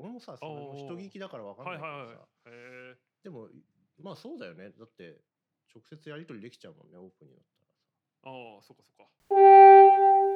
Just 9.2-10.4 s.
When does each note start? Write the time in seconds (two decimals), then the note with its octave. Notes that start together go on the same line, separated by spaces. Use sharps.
9.31 G4
9.89 G4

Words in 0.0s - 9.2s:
俺もさその人聞きだから分かんないけどさ、はいはいはい、でもまあそうだよね。だって直接やり取りできちゃうもんねオープンになったらさ。ああそっかそっか。